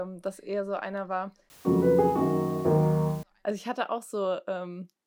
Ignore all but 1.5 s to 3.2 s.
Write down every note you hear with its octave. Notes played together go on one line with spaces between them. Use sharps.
F2 C#3 F#3 A#3 F#4
B4
G#4
F#2 D#3 A#3 F#4
D#2 D#3 F#3 A#3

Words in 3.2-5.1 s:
Also ich hatte auch so ähm,